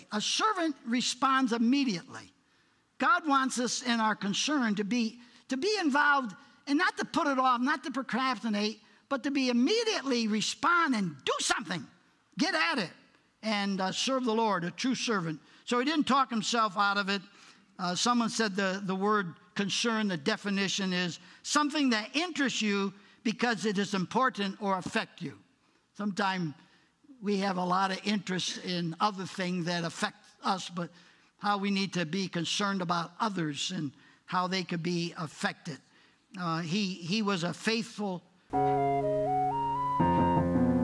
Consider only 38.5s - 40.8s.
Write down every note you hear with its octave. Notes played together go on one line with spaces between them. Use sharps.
C#3 F#5
F5
D#5
F#5
A#5
B5
F2 F3 A#5
F2 F3
F2 F3
B2 B3